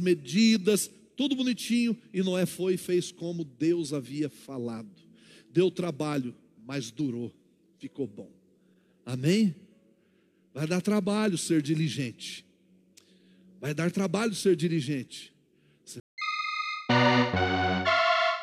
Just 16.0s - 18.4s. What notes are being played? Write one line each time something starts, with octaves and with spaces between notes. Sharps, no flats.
D#6 C7
B2 B3 D5 A#5 F#6 C7
F#2 F#5
E5 F5 C6 C#6 F6 A6